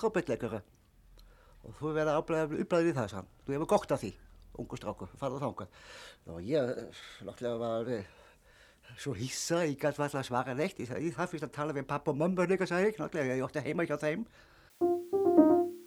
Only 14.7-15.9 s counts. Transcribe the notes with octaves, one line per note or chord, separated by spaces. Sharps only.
F4
G4
F4
D#4
F4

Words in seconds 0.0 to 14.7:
trópetleikara og þú verður að upplæða við það sann. Þú hefur gott af því, ungu strákur, farað þánga. Og ég, náttúrulega var alveg svo hissa, ég gæti alltaf að svara neitt. Ég sagði, það fyrst að tala við pappa og mömmu líka, sagði ég, náttúrulega, ég ótti heima hjá þeim.